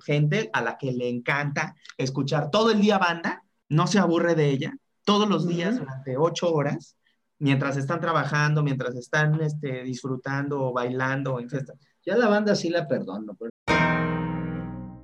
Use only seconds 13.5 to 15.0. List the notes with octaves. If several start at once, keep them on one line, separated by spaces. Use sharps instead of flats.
B1 E2 D#3 C4 D#4 A#4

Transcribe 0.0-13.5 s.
gente a la que le encanta escuchar. Todo el día banda, no se aburre de ella, todos los días durante ocho horas, mientras están trabajando, mientras están este, disfrutando o bailando en fiestas. Ya la banda sí la perdono, pero